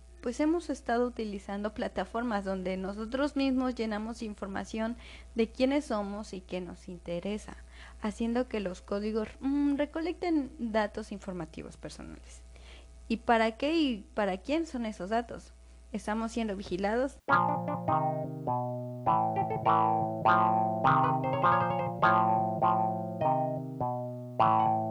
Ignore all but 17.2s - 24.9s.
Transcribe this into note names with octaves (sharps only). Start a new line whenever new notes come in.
A#2 F3 C#4
D4
D4
C3 D#3 D#4
B2
A2 E3 D4
G4
A4
A2 E3 A#4
A2 F3
C3 D#3 B4
B4
C5
C#5
A#2 F3 C5
C#5
C5
C#5
C5
A2 F3 C#5
A2 F3
C3 D#3 D#5
B2
A2 E3 F5
F#5